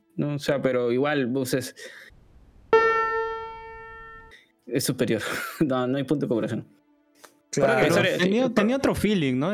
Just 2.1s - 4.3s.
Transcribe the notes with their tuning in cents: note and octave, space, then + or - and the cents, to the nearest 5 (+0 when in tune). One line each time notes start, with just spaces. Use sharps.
A4 +35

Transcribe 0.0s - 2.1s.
¿no? O sea, pero igual Bus es,